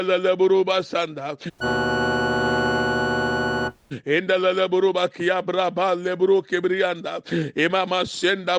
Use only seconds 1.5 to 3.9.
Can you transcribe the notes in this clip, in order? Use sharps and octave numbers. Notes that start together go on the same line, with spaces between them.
D#2 B2 F#6